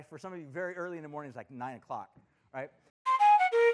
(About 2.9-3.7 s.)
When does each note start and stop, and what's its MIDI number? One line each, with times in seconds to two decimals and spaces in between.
3.06 3.15 84
3.19 3.38 80
3.39 3.47 78
3.51 3.68 70